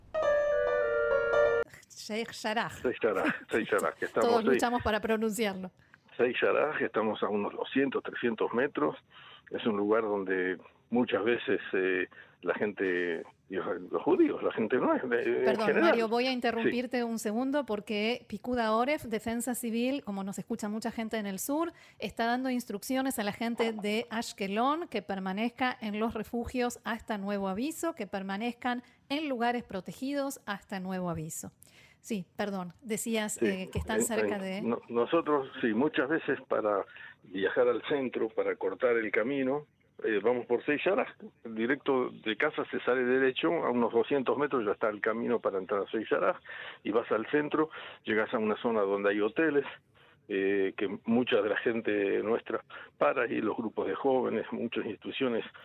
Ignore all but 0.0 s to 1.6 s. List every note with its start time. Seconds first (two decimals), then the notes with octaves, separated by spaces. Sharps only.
0.14 D#5
0.22 C#5 D5
0.52 B4
0.67 D5
0.82 A#4
1.11 C#5
1.33 D5
1.45 D5